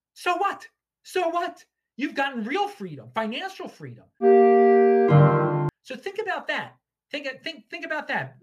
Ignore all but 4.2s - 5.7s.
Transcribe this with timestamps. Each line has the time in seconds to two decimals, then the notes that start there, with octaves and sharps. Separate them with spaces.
4.21 A#3 G4
5.08 D3 D#3 G3 C4 F4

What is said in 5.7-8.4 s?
So think about that. Think think think about that.